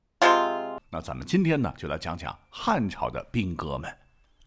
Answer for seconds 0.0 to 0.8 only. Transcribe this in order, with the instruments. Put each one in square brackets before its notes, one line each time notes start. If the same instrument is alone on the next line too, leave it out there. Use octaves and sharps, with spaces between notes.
[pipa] C3 G#3 C4 F4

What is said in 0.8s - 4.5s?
那咱们今天呢，就来讲讲汉朝的兵哥们。